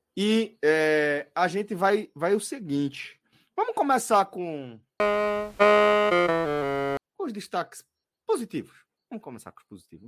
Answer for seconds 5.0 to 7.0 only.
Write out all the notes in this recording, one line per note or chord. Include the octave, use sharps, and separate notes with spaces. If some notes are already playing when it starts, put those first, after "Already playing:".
Already playing: G#3
G#3
F3
E3
D3
C#3